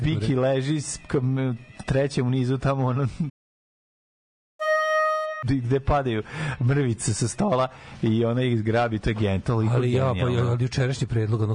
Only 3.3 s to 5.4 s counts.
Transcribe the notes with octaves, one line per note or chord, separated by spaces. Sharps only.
D#5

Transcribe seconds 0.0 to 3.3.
Biki leži s trećem nizu tamo ono,